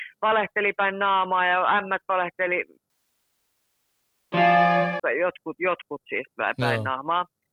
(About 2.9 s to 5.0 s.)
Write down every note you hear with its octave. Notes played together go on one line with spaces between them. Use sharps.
F3 F4 D5 G#5